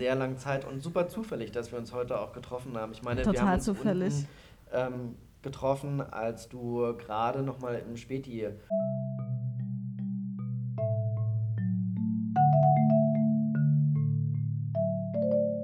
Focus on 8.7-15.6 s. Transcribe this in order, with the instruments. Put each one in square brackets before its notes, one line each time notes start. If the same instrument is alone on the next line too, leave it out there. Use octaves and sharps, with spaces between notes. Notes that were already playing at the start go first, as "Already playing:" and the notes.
Already playing: [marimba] G3 E5
C3
B2
G3
G3
B2
A2 E5
A2
F#3
A3
D3 F#5
E5
F#5
A3
E5
A3
D3
A2
A2
F#3 E5
A3 D5
C5
D5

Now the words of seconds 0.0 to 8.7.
Sehr langen Zeit und super zufällig, dass wir uns heute auch getroffen haben. Ich meine, wir Total haben uns zufällig. Unten, ähm, getroffen, als du gerade nochmal im Späti